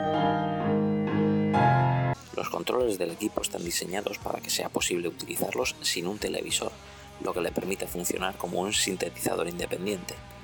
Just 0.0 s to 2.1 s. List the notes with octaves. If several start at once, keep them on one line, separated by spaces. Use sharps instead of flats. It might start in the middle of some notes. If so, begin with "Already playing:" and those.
Already playing: G2 D#3 D#5 G5
G2 D#3 F5 G#5
G#2 D#3
G#2 D#3
F2 C3 F3 F5 G#5